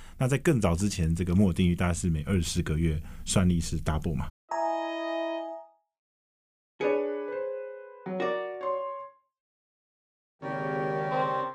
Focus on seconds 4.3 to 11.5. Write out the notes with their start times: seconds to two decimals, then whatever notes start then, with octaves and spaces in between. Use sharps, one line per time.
4.51 E4 D#5 E5 G#5 A#5
6.81 D4 G#4 B4 C#5 C#7
7.28 B4 C5
8.06 F#3
8.20 F#4 A#4 D5
8.61 C#5 C6
10.42 G#1 D#2 C#3 G4 A#4 D5
11.11 C4